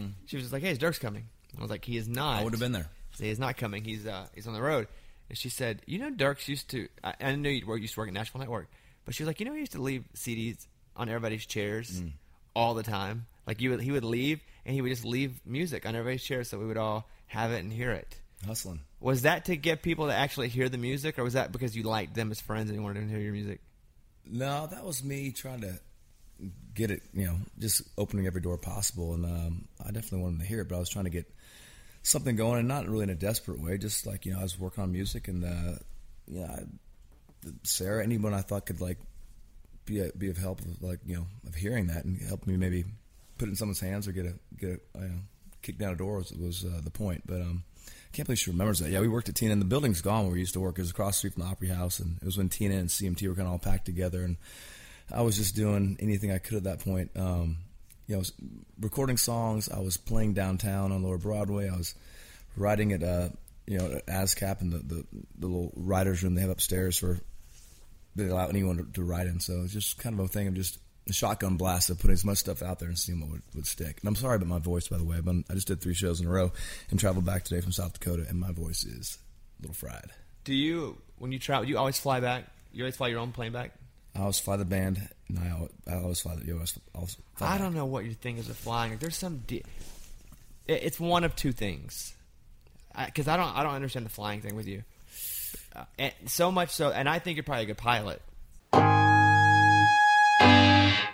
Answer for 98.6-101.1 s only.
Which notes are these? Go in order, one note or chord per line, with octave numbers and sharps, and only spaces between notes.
G#2 D#3 C4 G#5
G2 B3 G#4 C5